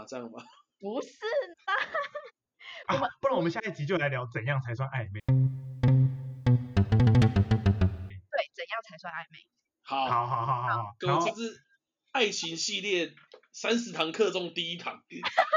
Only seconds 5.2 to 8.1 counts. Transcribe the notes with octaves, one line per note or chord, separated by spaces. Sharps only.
C3
B2
C3
B2
G2
A2
B2
A2
B2
A2
G2
A2
G2
F#2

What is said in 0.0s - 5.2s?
这样吗？不是啦，我们、啊、不然我们下一集就来聊怎样才算暧昧。